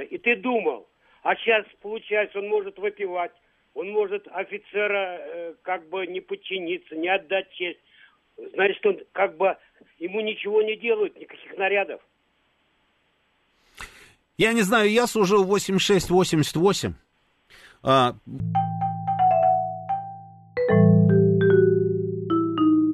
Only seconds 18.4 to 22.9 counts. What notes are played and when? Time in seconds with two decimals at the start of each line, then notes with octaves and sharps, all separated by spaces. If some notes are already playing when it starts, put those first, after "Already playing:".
Already playing: A2 E3
18.55 G5
18.81 G5
19.07 G5
19.19 F#5
19.31 E5
19.43 F#5
19.89 G5
20.57 B4
20.69 A2 E3 G3 A4
21.09 G4
21.41 G4
21.50 F#4
22.30 E4
22.58 D#4